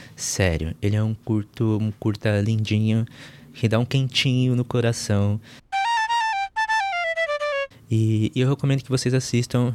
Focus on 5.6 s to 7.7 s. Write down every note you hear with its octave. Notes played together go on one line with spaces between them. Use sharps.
G5
A#5
A5
A#5
A5
G5
A5
A5
G5
F5
E5
E5
D5
D5
C#5